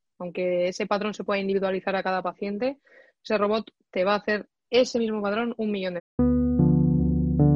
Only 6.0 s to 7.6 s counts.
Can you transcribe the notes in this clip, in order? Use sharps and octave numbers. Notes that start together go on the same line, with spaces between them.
D2 B3
D3 F3
D2
D3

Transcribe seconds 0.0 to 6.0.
Aunque ese patrón se pueda individualizar a cada paciente, ese robot te va a hacer ese mismo patrón un millón de